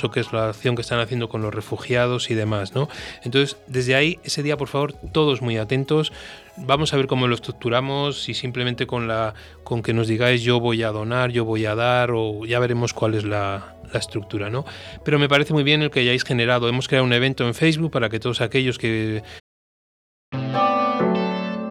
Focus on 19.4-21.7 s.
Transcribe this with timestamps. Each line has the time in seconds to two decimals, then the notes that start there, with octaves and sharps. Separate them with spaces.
20.33 A2 C3
20.54 B3 C4 C5 D5
20.99 F#3 A3 B4 C6
21.16 A4